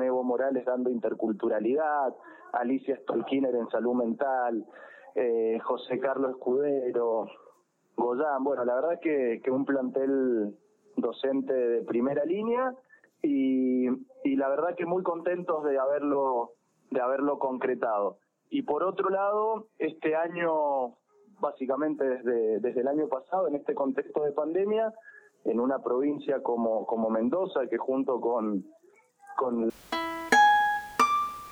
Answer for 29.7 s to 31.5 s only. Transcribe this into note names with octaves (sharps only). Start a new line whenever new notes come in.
E4
G#5
D6